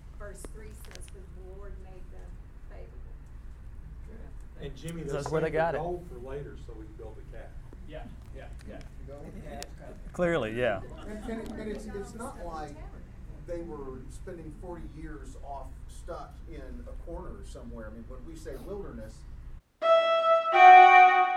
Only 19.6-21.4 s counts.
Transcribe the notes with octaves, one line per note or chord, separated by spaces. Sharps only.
E5
F#4 F#5 G5 D#6